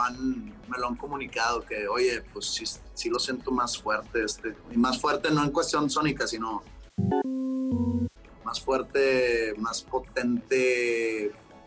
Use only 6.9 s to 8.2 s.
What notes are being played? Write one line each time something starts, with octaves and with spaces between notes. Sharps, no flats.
G2 B2 F3 G3
C#4 F#4 G#4 F#5 A5
C4
F#2 A#3 B3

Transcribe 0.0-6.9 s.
han, me lo han comunicado, que oye, pues sí, sí lo siento más fuerte. Este, y más fuerte no en cuestión sónica, sino